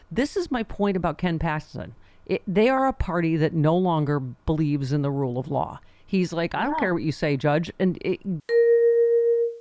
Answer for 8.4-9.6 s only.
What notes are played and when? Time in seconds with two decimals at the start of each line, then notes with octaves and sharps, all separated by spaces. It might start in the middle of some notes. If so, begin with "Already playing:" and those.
8.49 A#4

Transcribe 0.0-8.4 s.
This is my point about Ken Paxton. It, they are a party that no longer believes in the rule of law. He's like, I don't care what you say, Judge. And it,